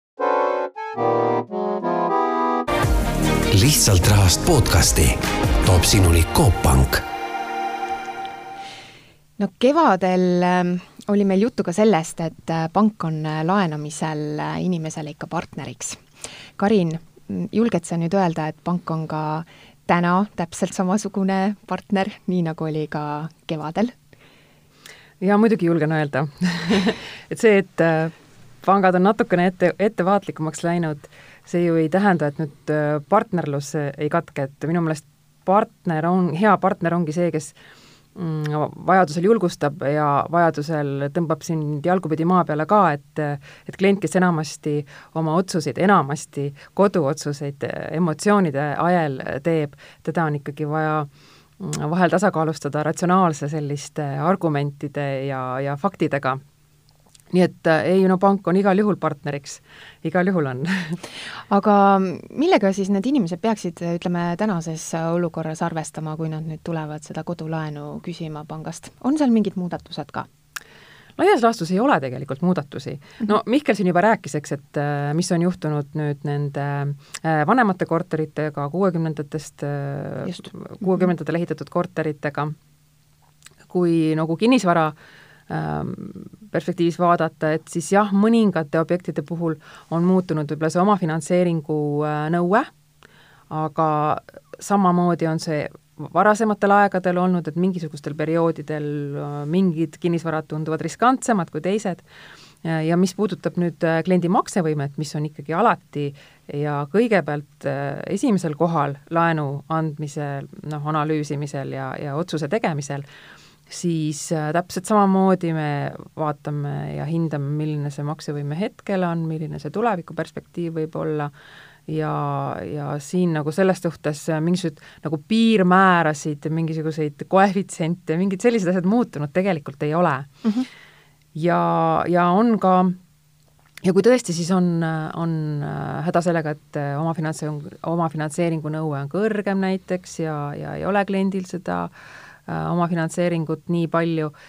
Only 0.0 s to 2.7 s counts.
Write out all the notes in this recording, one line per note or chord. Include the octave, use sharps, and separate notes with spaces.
C#4 D4 F#4 A4 B4 C5
A4 G#5
A#2 D#3 A#3 B3 G4
F#3 G#3
F3 G#3 B3 E4 F4
B3 E4 G4 G#4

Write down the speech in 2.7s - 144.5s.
lihtsalt Rahast podcasti toob sinuni Coop Pank no kevadel ähm, oli meil juttu ka sellest, et äh, pank on äh, laenamisel inimesele ikka partneriks Karin, julged sa nüüd öelda, et pank on ka täna täpselt samasugune partner, nii nagu oli ka kevadel? jaa, muidugi julgen öelda et see, et äh, pangad on natukene ette, ettevaatlikumaks läinud, see ju ei tähenda, et nüüd äh, partnerlus ei katke, et minu meelest partner on, hea partner ongi see, kes äh, vajadusel julgustab ja vajadusel tõmbab sind jalgupidi maa peale ka, et et klient, kes enamasti oma otsuseid, enamasti koduotsuseid emotsioonide ajel teeb, teda on ikkagi vaja mm, vahel tasakaalustada ratsionaalse selliste argumentide ja, ja faktidega nii et äh, ei no pank on igal juhul partneriks, igal juhul on aga millega siis need inimesed peaksid, ütleme, tänases olukorras arvestama, kui nad nüüd tulevad seda kodulaenu küsima pangast, on seal mingid muudatused ka? laias laastus ei ole tegelikult muudatusi. Mhm. no Mihkel siin juba rääkis, eks, et äh, mis on juhtunud nüüd nende äh, vanemate korteritega, kuuekümnendatest, kuuekümnendatel ehitatud korteritega kui nagu kinnisvara ähm, perspektiivis vaadata, et siis jah, mõningate objektide puhul on muutunud võib-olla see omafinantseeringu äh, nõue, aga samamoodi on see varasematel aegadel olnud, et mingisugustel perioodidel äh, mingid kinnisvarad tunduvad riskantsemad kui teised. Ja mis puudutab nüüd äh, kliendi maksevõimet, mis on ikkagi alati ja kõigepealt äh, esimesel kohal laenu andmisel, noh, analüüsimisel ja, ja otsuse tegemisel, siis täpselt samamoodi me vaatame ja hindame, milline see maksevõime hetkel on, milline see tulevikuperspektiiv võib olla, ja, ja siin nagu selles suhtes mingisugused nagu piirmäärasid, mingisuguseid koefitsiente, mingid sellised asjad muutunud tegelikult ei ole mm. -hmm. ja, ja on ka ja kui tõesti, siis on, on häda sellega, et omafinantseering, omafinantseeringu nõue on kõrgem näiteks ja, ja ei ole kliendil seda äh, omafinantseeringut nii palju,